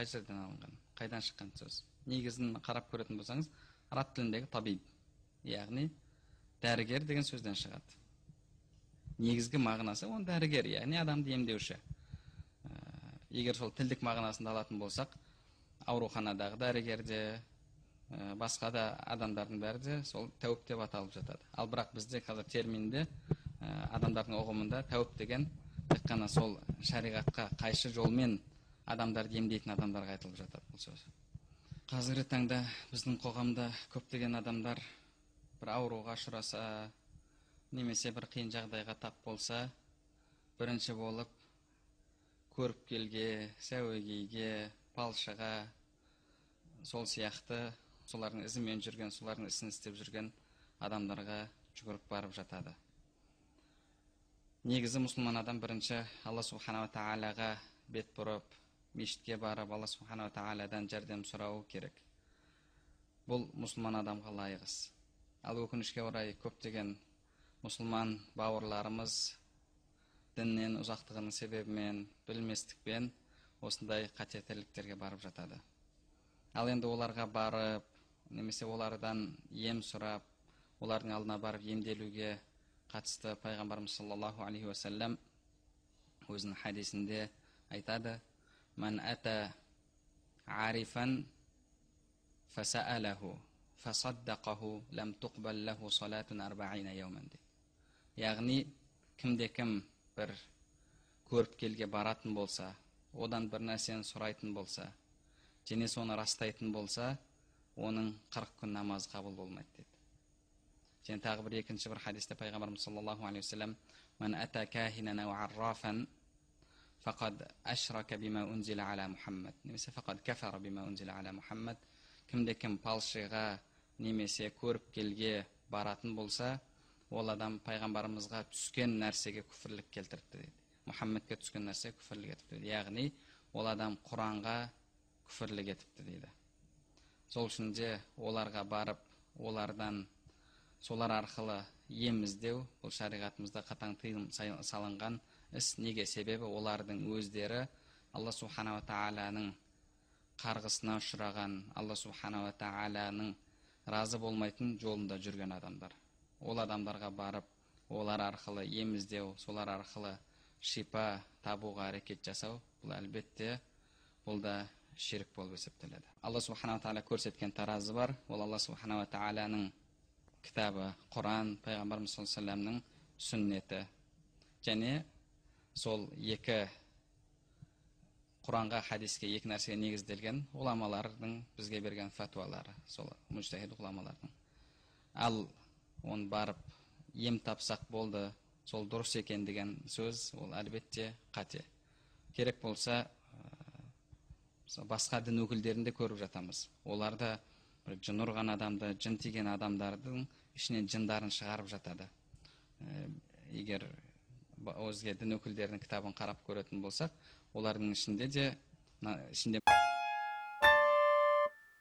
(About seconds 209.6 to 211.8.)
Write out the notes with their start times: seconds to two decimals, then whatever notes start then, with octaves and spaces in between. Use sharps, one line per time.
209.67 F5 G#5
210.62 D5 A5 C6 A6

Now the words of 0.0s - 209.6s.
қай жерден алынған? Қайдан шыққан сөз? Негізін қарап көретін болсаңыз араб тіліндегі табиб яғни дәрігер деген сөзден шығады. Негізгі мағынасы ол дәрігер яғни адамды емдеуші. Ә, егер сол тілдік мағынасында алатын болсақ ауруханадағы дәрігер де басқа да адамдардың бәрі де сол тәуіп деп аталып жатады. Ал бірақ бізде қазір терминде ә, адамдардың ұғымында тәуіп деген тек қана сол шариғатқа қайшы жолмен адамдарды емдейтін адамдарға айтылып жатады бұл сөз. Қазіргі таңда біздің қоғамда көптеген адамдар бір ауруға ұшыраса немесе бір қиын жағдайға тап болса бірінші болып көріпкелге сәуегейге балшыға сол сияқты солардың ізімен жүрген солардың ісін істеп жүрген адамдарға жүгіріп барып жатады. Негізі мұсылман адам бірінші алла субханала тағалаға бет бұрып мешітке барып алла субханала тағаладан жәрдем сұрауы керек. Бұл мұсылман адамға лайық іс ал өкінішке орай көптеген мұсылман бауырларымыз діннен ұзақтығының себебімен білместікпен осындай қатетерліктерге барып жатады. Ал енді оларға барып немесе олардан ем сұрап олардың алдына барып емделуге қатысты пайғамбарымыз саллаллаху алейхи уассалам өзінің хадисінде айтады Ман ата арифан фасаалаху фасаддақаху туқбал лаху салатун арбаина яғни кімде кім бір көріпкелге баратын болса одан бір нәрсені сұрайтын болса және соны растайтын болса оның қырық күн намазы қабыл болмайды деді. Және тағы бір екінші бір хадисте пайғамбарымыз саллаллаху алейхи уассалам немесе кімде кім палшыға немесе көріпкелге баратын болса ол адам пайғамбарымызға түскен нәрсеге күфірлік келтіріпті дейді мұхаммедке түскен нәрсе күфірлік етіпті яғни ол адам құранға күфірлік етіпті дейді сол үшін де оларға барып олардан солар арқылы ем іздеу бұл шариғатымызда қатаң тыйым салынған іс. Неге? Себебі олардың өздері алла субханала тағаланың қарғысына ұшыраған алла субханала тағаланың разы болмайтын жолында жүрген адамдар. Ол адамдарға барып олар арқылы ем іздеу солар арқылы шипа табуға әрекет жасау бұл әлбетте бұл да ширк болып есептеледі алла субханала тағала көрсеткен таразы бар ол алла субханала тағаланың кітабы құран пайғамбарымыз саллаллаху алейhi сүннеті және сол екі құранға хадиске екі нәрсеге негізделген ғұламалардың бізге берген фәтуалары сол мужтахид ғұламалардың ал оны барып ем тапсақ болды сол дұрыс екен деген сөз ол әлбетте қате керек болса басқа дін өкілдерін де көріп жатамыз. Оларда бір жын ұрған адамды жын тиген адамдардың ішінен жындарын шығарып жатады. Егер өзге дін өкілдерінің кітабын қарап көретін болсақ олардың ішінде де ішінде